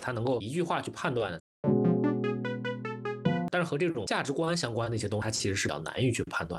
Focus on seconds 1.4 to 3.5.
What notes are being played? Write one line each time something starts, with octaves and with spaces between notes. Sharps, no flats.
B2 D3 G#3 C#4 F#4
F3
D4
G#4
B4
B4
A4
G#4
F3 B3 B4